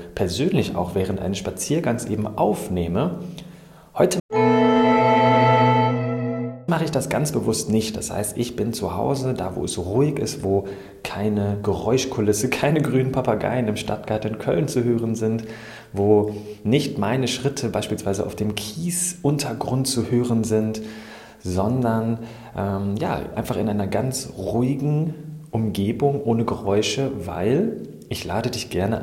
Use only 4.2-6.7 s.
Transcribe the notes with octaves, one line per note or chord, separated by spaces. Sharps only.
B2 B3 C4 A4 A#4 E5 G#5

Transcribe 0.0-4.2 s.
persönlich auch während eines Spaziergangs eben aufnehme. Heute